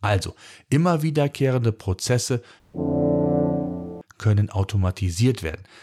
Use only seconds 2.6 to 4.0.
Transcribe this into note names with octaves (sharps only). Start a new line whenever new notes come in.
F2 A2 D3